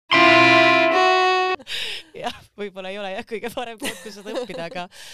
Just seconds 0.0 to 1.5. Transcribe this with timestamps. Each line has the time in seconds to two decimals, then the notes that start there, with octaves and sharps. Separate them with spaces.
0.13 E4 F4 E5 C6
0.93 F#4